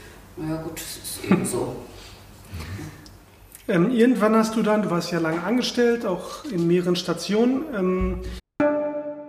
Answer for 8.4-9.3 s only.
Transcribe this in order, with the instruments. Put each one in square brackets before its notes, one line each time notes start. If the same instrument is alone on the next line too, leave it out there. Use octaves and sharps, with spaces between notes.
[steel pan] D4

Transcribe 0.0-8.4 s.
naja gut, es ist eben so. Ähm, irgendwann hast du dann, du warst ja lange angestellt, auch in mehreren Stationen, ähm,